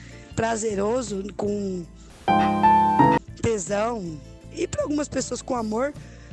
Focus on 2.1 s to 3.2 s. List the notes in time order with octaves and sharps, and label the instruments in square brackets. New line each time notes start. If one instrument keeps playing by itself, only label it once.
[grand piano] G#2 F3 G#3 G5
A5
C#3 E3 A3 A#5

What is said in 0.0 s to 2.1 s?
prazeroso, com